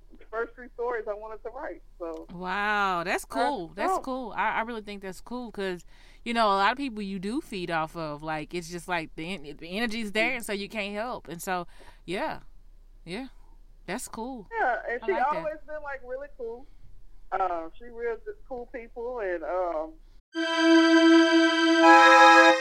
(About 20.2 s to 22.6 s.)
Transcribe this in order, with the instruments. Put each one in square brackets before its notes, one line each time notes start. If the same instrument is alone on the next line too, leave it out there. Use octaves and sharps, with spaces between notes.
[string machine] E4 G6
[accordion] E4 G#5 [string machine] C5 D#6 A#6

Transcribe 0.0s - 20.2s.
first three stories I wanted to write. So Wow, that's cool. That's cool. I, I really think that's cool because, you know, a lot of people you do feed off of. Like, it's just like the, the energy's there, and so you can't help. And so, yeah, yeah, that's cool. yeah, and I she like that. always been like really cool. Um, she real cool people, and um,